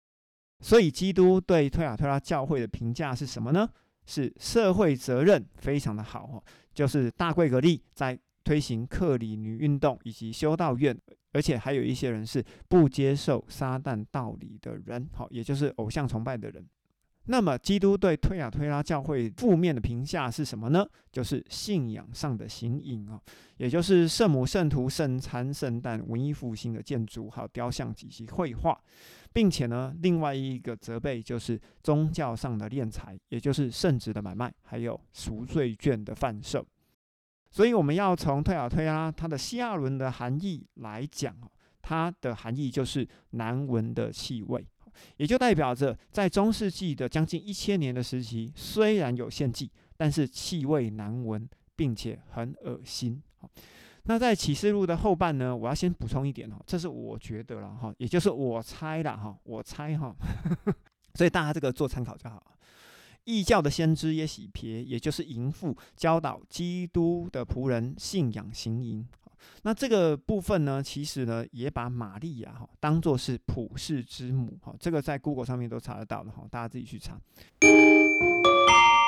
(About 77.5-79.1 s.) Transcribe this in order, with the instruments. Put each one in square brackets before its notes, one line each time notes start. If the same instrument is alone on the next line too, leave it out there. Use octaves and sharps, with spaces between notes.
[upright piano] D#4 G4 G#4 [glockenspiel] D7
[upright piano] F4
[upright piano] C#5 [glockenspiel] D6
[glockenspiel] A#5 C7 G7 [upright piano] D6 D#7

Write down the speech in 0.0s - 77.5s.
所以基督对推雅推拉教会的评价是什么呢？是社会责任非常的好哈，就是大贵格利在推行克里女运动以及修道院，而且还有一些人是不接受撒旦道理的人，好，也就是偶像崇拜的人。那么，基督对推亚推拉教会负面的评价是什么呢？就是信仰上的形影啊，也就是圣母、圣徒、圣餐、圣诞、文艺复兴的建筑，还有雕像及其绘画，并且呢，另外一个责备就是宗教上的敛财，也就是圣旨的买卖，还有赎罪券的贩售。所以，我们要从推雅推拉它的希亚伦的含义来讲哦，它的含义就是难闻的气味。也就代表着，在中世纪的将近一千年的时期，虽然有献祭，但是气味难闻，并且很恶心。那在启示录的后半呢，我要先补充一点哦，这是我觉得了哈，也就是我猜了哈，我猜哈，所以大家这个做参考就好。异教的先知耶喜别，也就是淫妇，教导基督的仆人信仰行淫。那这个部分呢，其实呢，也把玛利亚哈当做是普世之母哈，这个在 Google 上面都查得到的哈，大家自己去查。